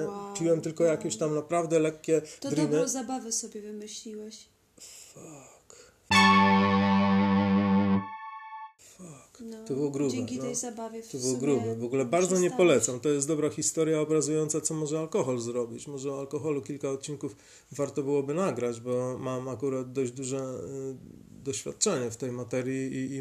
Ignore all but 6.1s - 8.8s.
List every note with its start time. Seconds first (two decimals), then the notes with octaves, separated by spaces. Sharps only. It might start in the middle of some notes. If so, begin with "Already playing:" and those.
6.11 G2 A5 C#6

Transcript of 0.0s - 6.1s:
Wow, Piłem tylko wow. jakieś tam naprawdę lekkie To driny. dobrą zabawę sobie wymyśliłeś. Fuck,